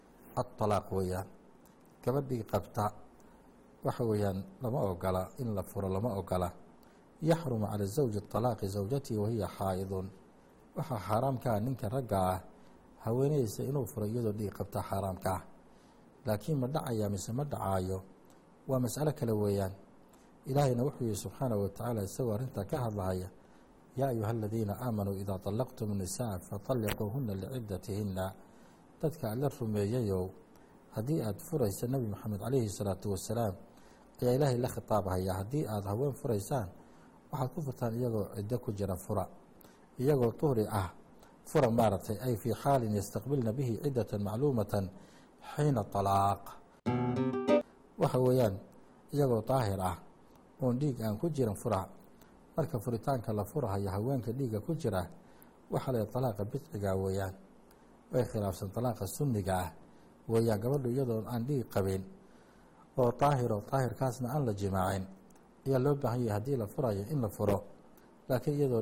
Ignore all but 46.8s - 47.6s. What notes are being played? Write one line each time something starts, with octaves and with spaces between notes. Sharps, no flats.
D#2 B2
C3
G4
B3 D4 D#4 G4 G#4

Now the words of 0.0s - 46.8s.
adalaaq weeyaan. Gabadhii qabta waxa weeyaan lama ogola in la furo lama ogola. Yaxrumu cala zawji طalaaqi zawjatii wahiya xaa'idun. Waxaa xaaraamkaa ninka ragga ah haweenaysa inuu furo iyadoo dhiig qabta xaaraamka ah. Laakiin ma dhacaya mise ma dhacaayo? Waa mas'alo kale weeyaan ilaahayna wuxuu yihi subxaanahu wa tacaala isagoo arrintaa ka hadlahaya yaa ayuha aladiina aamanuu idaa طalaqtum nisaa faطalliquuhuna licidatihina dadka alla rumeeyayow haddii aada furaysa nebi moxamed calayhi salaatu wasalaam ayaa ilaahay la khitaabhaya haddii aada haween furaysaan waxaad ku furtaan iyagoo ciddo ku jira fura. Iyagoo tuhri ah fura maaragtay ay fii xaalin yastaqbilna bihi ciddatan macluumatan xiina talaaq.